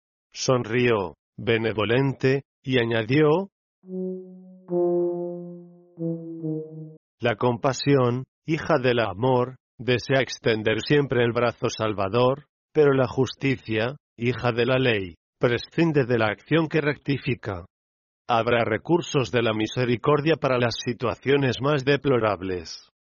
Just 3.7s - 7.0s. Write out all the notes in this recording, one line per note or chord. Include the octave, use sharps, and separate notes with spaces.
F#3
F3
E3
D#3